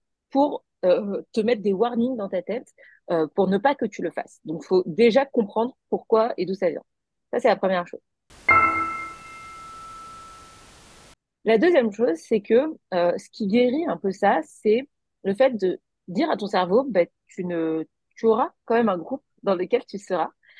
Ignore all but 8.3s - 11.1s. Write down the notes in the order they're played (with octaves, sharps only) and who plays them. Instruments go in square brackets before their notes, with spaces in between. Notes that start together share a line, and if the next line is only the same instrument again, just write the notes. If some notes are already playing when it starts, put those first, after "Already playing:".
[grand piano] E6 C7